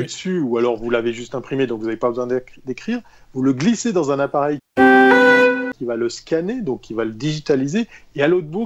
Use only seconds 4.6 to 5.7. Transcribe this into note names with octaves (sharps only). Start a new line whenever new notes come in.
C4 G4
B4